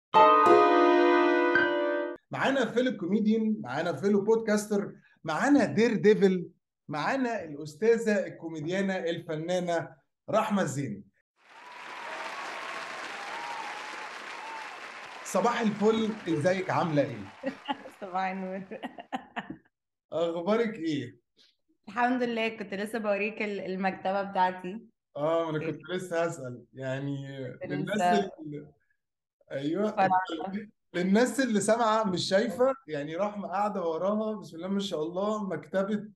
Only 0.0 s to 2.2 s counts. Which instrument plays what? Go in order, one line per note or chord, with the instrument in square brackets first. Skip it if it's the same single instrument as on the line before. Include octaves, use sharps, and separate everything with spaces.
[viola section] D4 D#4 B4 [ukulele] A4 D#5 A5 [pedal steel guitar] C6 D#6
[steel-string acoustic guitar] F4 [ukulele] G#4
[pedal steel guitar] D5 G6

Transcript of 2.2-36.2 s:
معانا fellow comedian معانا fellow podcaster معانا daredevil معانا الأستاذة الكوميديانة الفنانة رحمة الزيني صباح الفل. إزيك؟ عاملة إيه؟ صباح النور. أخبارك إيه؟ الحمد لله كنت لسه بوريك ال- المكتبة بتاعتي. آه أنا كنت لسه هسأل. يعني كنت للناس لسه اللي أيوه فرحة للناس اللي سامعة مش شايفة يعني رحمه قاعدة وراها بسم الله ما شاء الله مكتبة